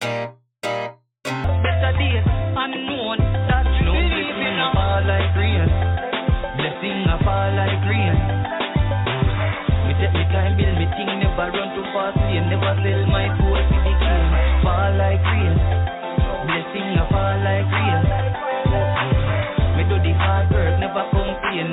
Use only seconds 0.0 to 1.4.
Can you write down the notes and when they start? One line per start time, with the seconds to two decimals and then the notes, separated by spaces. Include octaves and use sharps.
0.01 A#2 G3 A#3 D#4
0.63 A#2 G3 A#3 D#4
1.25 C3 E3 A3 C#4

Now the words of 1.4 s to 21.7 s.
Better days unknown fall like rain. Blessing a fall like rain. Me take me time build me thing Never run too fast lane. Never sell my soul for the game Fall like rain. Blessing a fall like rain. Me do the hard work Never complain.